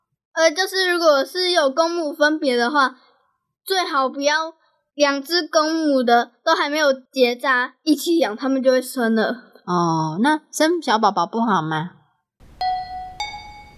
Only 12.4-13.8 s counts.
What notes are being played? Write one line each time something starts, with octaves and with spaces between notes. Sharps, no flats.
F#5
G#5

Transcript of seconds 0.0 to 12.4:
呃，就是如果是有公母分别的话，最好不要两只公母的都还没有结扎一起养，它们就会生了。哦，那生小宝宝不好吗？